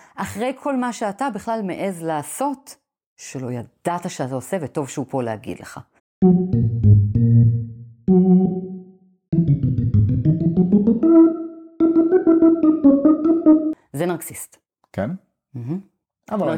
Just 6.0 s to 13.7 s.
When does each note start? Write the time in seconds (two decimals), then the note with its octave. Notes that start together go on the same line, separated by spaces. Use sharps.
6.22 F#3
6.53 A#2
6.84 G#2
7.15 A#2
8.08 F#3
9.33 E3
9.48 C#3
9.63 B2
9.78 A#2
9.94 G#2
10.09 B2
10.25 D#3
10.40 E3
10.57 F#3
10.72 G#3
10.87 A#3
11.03 E4
11.80 E4
11.96 E4
12.12 F#4
12.27 E4
12.42 E4
12.63 D#4
12.84 C#4
13.05 D#4
13.25 E4
13.46 D#4